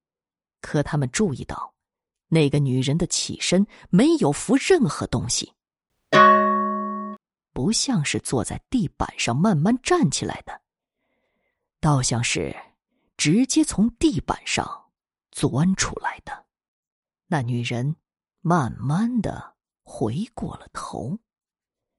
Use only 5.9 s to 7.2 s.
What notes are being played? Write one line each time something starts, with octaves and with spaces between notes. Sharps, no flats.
G#3 F#4 C#5 D#5